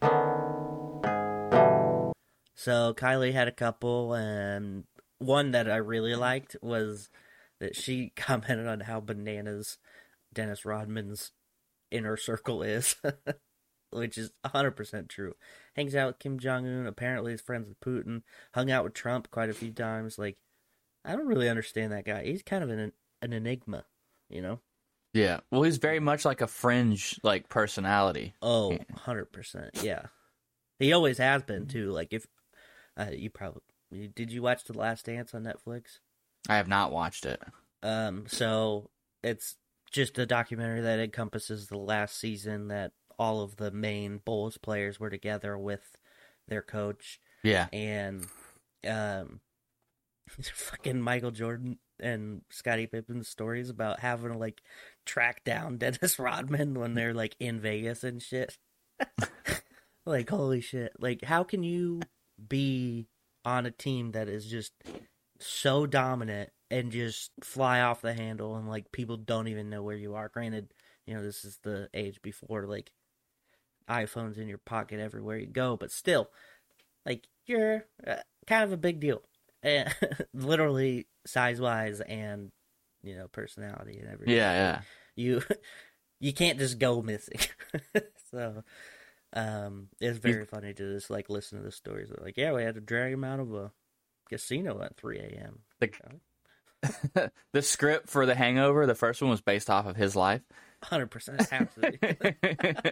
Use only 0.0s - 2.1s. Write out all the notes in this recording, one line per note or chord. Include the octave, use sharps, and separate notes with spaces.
D3 D#3 B3 C#4
G#2 G#4
G2 B2 D3 E3